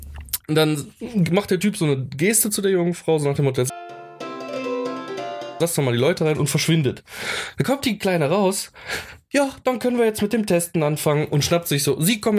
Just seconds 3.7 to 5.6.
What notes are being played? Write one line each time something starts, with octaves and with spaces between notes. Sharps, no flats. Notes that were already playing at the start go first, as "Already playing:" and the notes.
Already playing: F4 A4
D2
C4 E4 G4
E5
D5
C4 C5
G4 B4
F3 E4
A4
G4
F3 D4 F4
F4